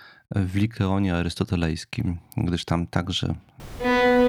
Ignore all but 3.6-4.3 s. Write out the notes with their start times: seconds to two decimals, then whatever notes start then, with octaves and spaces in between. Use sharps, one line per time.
3.82 B3